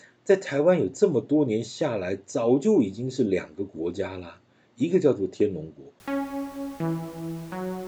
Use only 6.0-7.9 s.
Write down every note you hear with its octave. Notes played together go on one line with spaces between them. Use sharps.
C#4
E3
F#3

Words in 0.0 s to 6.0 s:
在台湾有这么多年下来，早就已经是两个国家了，一个叫做天龙国。